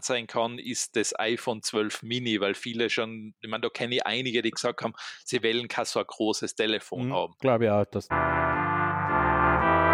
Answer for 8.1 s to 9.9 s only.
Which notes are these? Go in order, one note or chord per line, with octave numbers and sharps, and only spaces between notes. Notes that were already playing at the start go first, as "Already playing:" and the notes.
Already playing: E2 C3 E3 D4 F4
G2 D3 F3
D2 C3 F3 D4 F4
F2 E3 E4 G4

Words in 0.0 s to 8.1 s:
sein kann, ist das iPhone 12 Mini, weil viele schon, ich meine, da kenne ich einige, die gesagt haben, sie wollen kein so ein großes Telefon haben. Hm, Glaube ja, dass